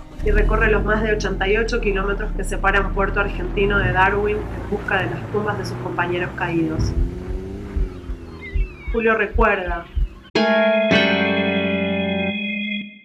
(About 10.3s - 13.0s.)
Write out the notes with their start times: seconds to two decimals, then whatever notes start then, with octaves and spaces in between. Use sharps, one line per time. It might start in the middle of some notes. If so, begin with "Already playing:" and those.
10.35 G#3 A3 A#4 G#5
10.91 F#2 G3 F#4 A4 G5